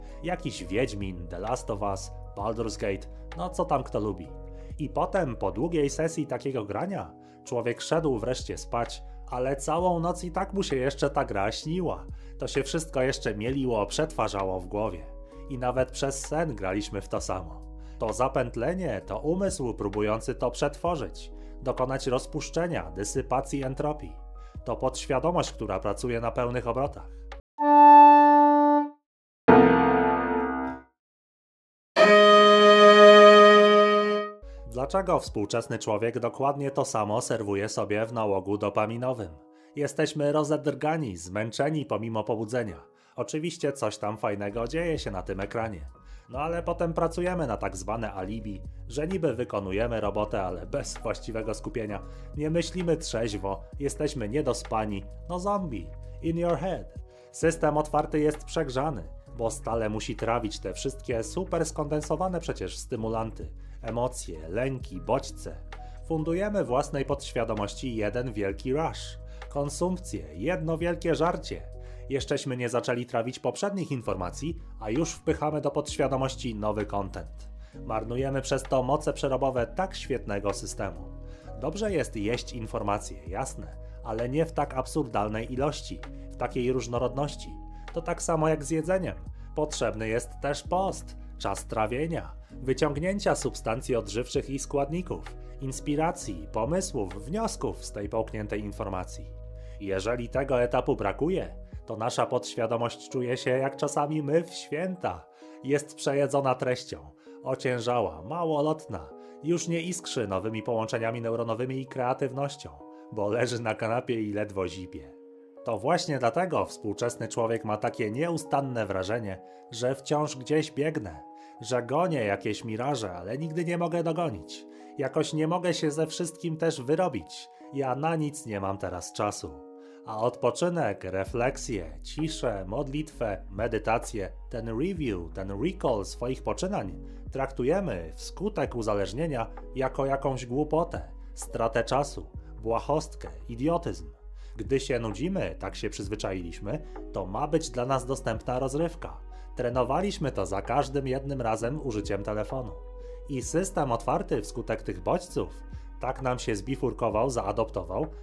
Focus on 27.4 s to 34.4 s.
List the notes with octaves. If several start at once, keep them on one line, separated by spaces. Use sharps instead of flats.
D4 A5
C2 F3 A3 B3 A#4
G#3 D#5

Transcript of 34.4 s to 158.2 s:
Dlaczego współczesny człowiek dokładnie to samo serwuje sobie w nałogu dopaminowym? Jesteśmy rozedrgani, zmęczeni pomimo pobudzenia. Oczywiście coś tam fajnego dzieje się na tym ekranie. No ale potem pracujemy na tak zwane alibi, że niby wykonujemy robotę, ale bez właściwego skupienia. Nie myślimy trzeźwo, jesteśmy niedospani. No zombie, in your head. System otwarty jest przegrzany, bo stale musi trawić te wszystkie super skondensowane przecież stymulanty, emocje, lęki, bodźce. Fundujemy własnej podświadomości jeden wielki rush, konsumpcję, jedno wielkie żarcie Jeszcześmy nie zaczęli trawić poprzednich informacji, a już wpychamy do podświadomości nowy content. Marnujemy przez to moce przerobowe tak świetnego systemu. Dobrze jest jeść informacje, jasne, ale nie w tak absurdalnej ilości, w takiej różnorodności. To tak samo jak z jedzeniem. Potrzebny jest też post, czas trawienia, wyciągnięcia substancji odżywczych i składników, inspiracji, pomysłów, wniosków z tej połkniętej informacji. Jeżeli tego etapu brakuje, to nasza podświadomość czuje się jak czasami my w święta. Jest przejedzona treścią, ociężała, małolotna, już nie iskrzy nowymi połączeniami neuronowymi i kreatywnością, bo leży na kanapie i ledwo zipie. To właśnie dlatego współczesny człowiek ma takie nieustanne wrażenie, że wciąż gdzieś biegnę, że gonię jakieś miraże, ale nigdy nie mogę dogonić. Jakoś nie mogę się ze wszystkim też wyrobić. Ja na nic nie mam teraz czasu. A odpoczynek, refleksję, ciszę, modlitwę, medytację, ten review, ten recall swoich poczynań traktujemy wskutek uzależnienia jako jakąś głupotę, stratę czasu, błahostkę, idiotyzm. Gdy się nudzimy, tak się przyzwyczailiśmy, to ma być dla nas dostępna rozrywka. Trenowaliśmy to za każdym jednym razem użyciem telefonu. I system otwarty wskutek tych bodźców tak nam się zbifurkował, zaadoptował,